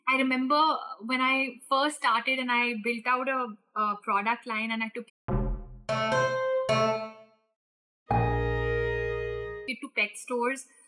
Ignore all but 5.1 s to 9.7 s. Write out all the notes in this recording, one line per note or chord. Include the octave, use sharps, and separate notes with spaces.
E1
A3
C5
A3
A#1 G#4 A#4 D#5 G#5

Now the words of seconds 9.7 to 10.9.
it to pet stores,